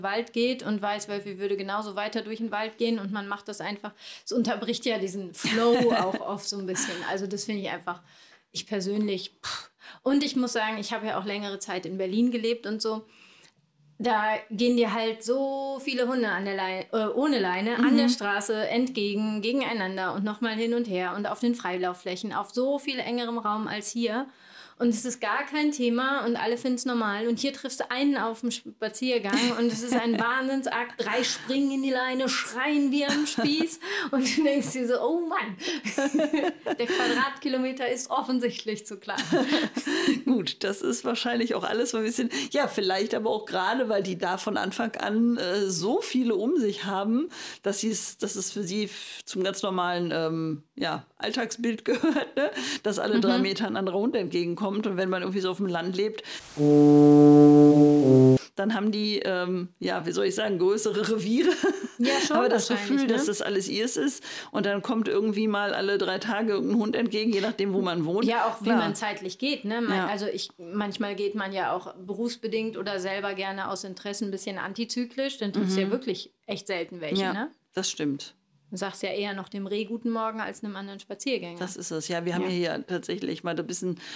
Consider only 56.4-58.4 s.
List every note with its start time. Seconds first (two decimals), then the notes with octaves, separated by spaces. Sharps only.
56.59 D3
57.73 D3
58.02 C3